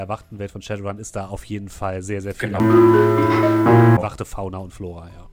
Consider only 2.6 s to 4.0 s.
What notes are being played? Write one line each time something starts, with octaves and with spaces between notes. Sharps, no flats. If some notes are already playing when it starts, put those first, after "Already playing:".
Already playing: A2 C4
F4
G#4
D4
D#5
A#2 F#4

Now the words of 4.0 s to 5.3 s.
erwachte Fauna und Flora, ja.